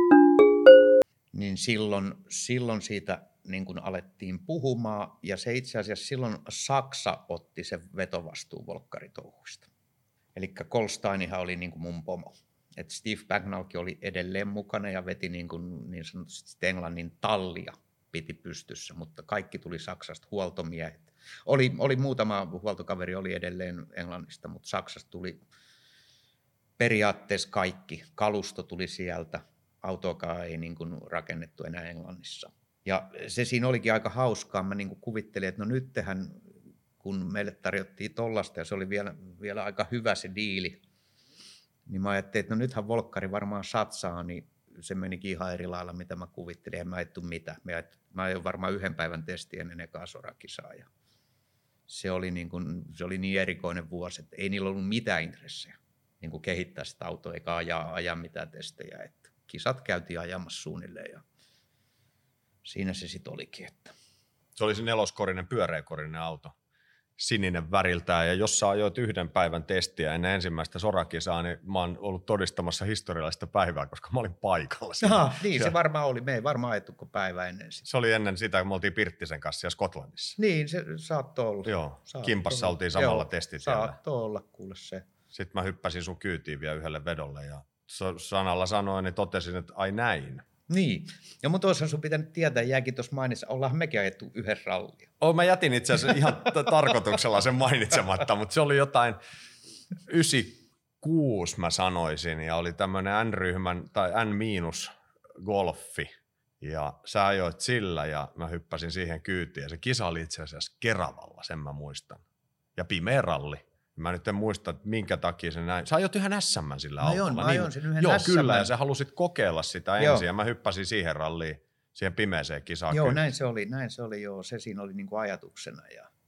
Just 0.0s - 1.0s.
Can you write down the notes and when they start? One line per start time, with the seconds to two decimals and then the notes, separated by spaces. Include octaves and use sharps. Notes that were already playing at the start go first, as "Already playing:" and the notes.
Already playing: F4
0.11 D4
0.39 G#4
0.66 C5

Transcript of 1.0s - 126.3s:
Niin silloin, silloin siitä niin kuin alettiin puhumaan, ja se itse asiassa silloin Saksa otti sen vetovastuun volkkaritouhuista. Eli Kolsteinihan oli niin kuin mun pomo. Et Steve Bagnallkin oli edelleen mukana ja veti niin, kuin niin sanotusti Englannin tallia piti pystyssä, mutta kaikki tuli Saksasta, huoltomiehet. Oli, oli muutama huoltokaveri oli edelleen Englannista, mutta Saksasta tuli periaatteessa kaikki. Kalusto tuli sieltä, autoakaan ei niin kuin rakennettu enää Englannissa. Ja se siinä olikin aika hauskaa. Mä niin kuin kuvittelin, että no nyt tehän, kun meille tarjottiin tollasta ja se oli vielä, vielä aika hyvä se diili, niin mä ajattelin, että no nythän Volkkari varmaan satsaa, niin se menikin ihan eri lailla, mitä mä kuvittelin. En mä ajettu mitä. Mä, ajoin varmaan yhden päivän testi ennen ekaa sorakisaa. Ja se, oli niin kuin, se oli niin erikoinen vuosi, että ei niillä ollut mitään intressejä niin kuin kehittää sitä autoa eikä ajaa, ajaa mitään testejä. Että kisat käytiin ajamassa suunnilleen ja siinä se sitten olikin. Että. Se oli se neloskorinen, pyöreäkorinen auto sininen väriltään, ja jos sä ajoit yhden päivän testiä ennen ensimmäistä sorakisaa, niin mä oon ollut todistamassa historiallista päivää, koska mä olin paikalla. Siinä. Aha, niin se, se varmaan oli. Me ei varmaan ajettu kuin päivä ennen sitä. Se oli ennen sitä, kun me oltiin Pirttisen kanssa siellä Skotlannissa. Niin, se saattoi olla. Joo, saattoi kimpassa olla. oltiin samalla Joo. Saattoi olla, kuule se. Sitten mä hyppäsin sun kyytiin vielä yhdelle vedolle, ja sanalla sanoin, niin totesin, että ai näin. Niin. Ja mutta olisihan sun pitänyt tietää, jääkin tuossa mainissa, ollaan mekin ajettu yhden rallia. Oh, mä jätin itse asiassa ihan tarkoituksella sen mainitsematta, mutta se oli jotain, 96 mä sanoisin, ja oli tämmöinen N-ryhmän tai N-golfi, ja sä ajoit sillä, ja mä hyppäsin siihen kyytiin, ja se kisa oli itse asiassa Keravalla, sen mä muistan. Ja pimeä ralli. Mä nyt en muista, että minkä takia se näin. Sä ajot yhden SM sillä Mä autolla. mä ajoin sen yhden Joo, SM:n. kyllä, ja sä halusit kokeilla sitä Joo. ensin, ja mä hyppäsin siihen ralliin, siihen pimeeseen kisaan. Joo, kyytiin. näin se oli, näin se oli joo, se siinä oli niin kuin ajatuksena ja